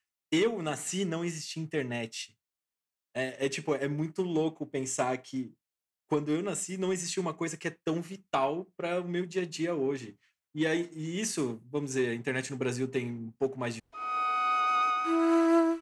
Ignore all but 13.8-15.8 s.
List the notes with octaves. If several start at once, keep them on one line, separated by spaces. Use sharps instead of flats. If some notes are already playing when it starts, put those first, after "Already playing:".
F#5 D#6
E4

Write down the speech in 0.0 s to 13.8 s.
Eu nasci não existia internet. É, é, tipo, é muito louco pensar que quando eu nasci não existia uma coisa que é tão vital para o meu dia a dia hoje. E, aí, e isso, vamos dizer, a internet no Brasil tem um pouco mais de